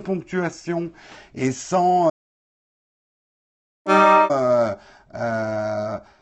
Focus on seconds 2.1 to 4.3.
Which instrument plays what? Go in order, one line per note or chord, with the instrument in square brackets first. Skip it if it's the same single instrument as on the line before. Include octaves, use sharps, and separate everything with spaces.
[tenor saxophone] G3 [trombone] D#4